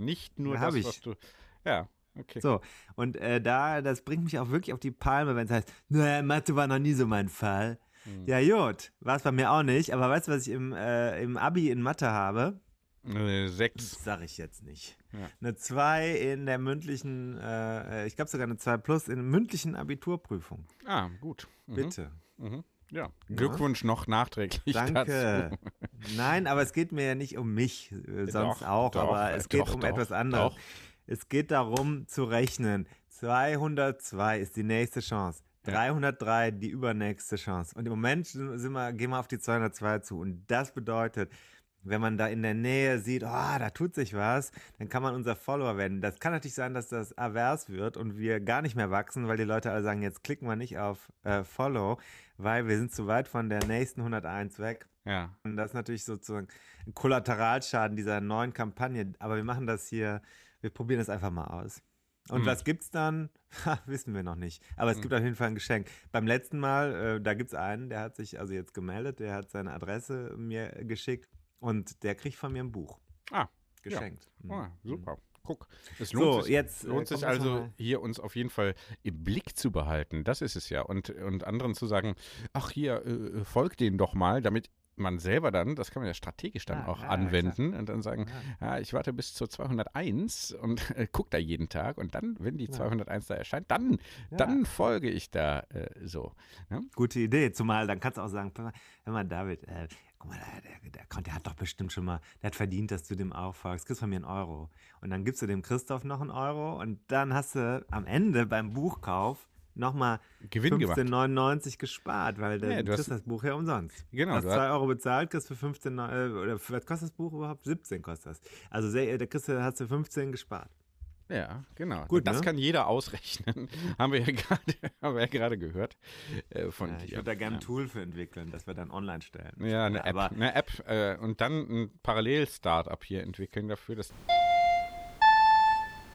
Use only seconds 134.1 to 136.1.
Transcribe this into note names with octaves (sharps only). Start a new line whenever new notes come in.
F5
A5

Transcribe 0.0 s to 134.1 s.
Nicht nur das, was du. Ja, Okay. So, und äh, da, das bringt mich auch wirklich auf die Palme, wenn es heißt, naja, Mathe war noch nie so mein Fall. Ja, gut. War es bei mir auch nicht. Aber weißt du, was ich im, äh, im Abi in Mathe habe? Äh, sechs. Das sage ich jetzt nicht. Ja. Eine 2 in der mündlichen, äh, ich glaube sogar eine 2 plus in der mündlichen Abiturprüfung. Ah, gut. Mhm. Bitte. Mhm. Ja. Glückwunsch noch nachträglich Danke. dazu. Nein, aber es geht mir ja nicht um mich, äh, sonst Doch, auch, doch, aber äh, es geht doch, um doch, etwas anderes. Es geht darum zu rechnen. 202 ist die nächste Chance. 303 die übernächste Chance. Und im Moment sind wir, gehen wir auf die 202 zu. Und das bedeutet, wenn man da in der Nähe sieht, oh, da tut sich was, dann kann man unser Follower werden. Das kann natürlich sein, dass das avers wird und wir gar nicht mehr wachsen, weil die Leute alle sagen, jetzt klicken wir nicht auf äh, Follow, weil wir sind zu weit von der nächsten 101 weg. Ja. Und das ist natürlich sozusagen ein Kollateralschaden dieser neuen Kampagne. Aber wir machen das hier, wir probieren das einfach mal aus. Und was gibt's dann? Ha, wissen wir noch nicht. Aber es gibt auf jeden Fall ein Geschenk. Beim letzten Mal, äh, da gibt's einen, der hat sich also jetzt gemeldet, der hat seine Adresse mir geschickt und der kriegt von mir ein Buch Ah, geschenkt. Mhm. Ah, super. Guck, es So, lohnt sich, jetzt, äh, lohnt sich also hier uns auf jeden Fall im Blick zu behalten. Das ist es ja. Und, und anderen zu sagen, ach hier, äh, folgt denen doch mal, damit man selber dann, das kann man ja strategisch dann Ja, auch ja, anwenden und dann sagen, ja, ich warte bis zur 201 und äh, guck da jeden Tag und dann, wenn die 201 da erscheint, dann, dann folge ich da äh, so. Ne? Gute Idee. Zumal dann kannst du auch sagen, hör mal, David, äh, guck mal, der, der, der, der hat doch bestimmt schon mal, der hat verdient, dass du dem auch folgst. Kriegst von mir einen Euro. Und dann gibst du dem Christoph noch einen Euro und dann hast du am Ende beim Buchkauf nochmal Gewinn gemacht. 15,99 gespart, weil du Ja, du kriegst hast- das Buch ja umsonst. Genau, Du hast du hast- 2 Euro bezahlt, kriegst für 15, äh, oder was kostet das Buch überhaupt? 17 kostet das. Also sehr, da kriegst du, hast du 15 gespart. Ja, genau. Gut, das ne? kann jeder ausrechnen. haben wir ja gerade, haben wir ja gerade gehört äh, von Ja, ich würde da gerne ein Tool für entwickeln, das wir dann online stellen. Ja, eine App, Aber eine App äh, und dann ein Parallel-Startup hier entwickeln dafür, dass